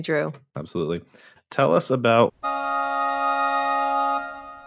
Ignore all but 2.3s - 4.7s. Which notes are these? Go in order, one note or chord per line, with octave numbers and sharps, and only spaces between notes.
C#4 D#5 F5 D#6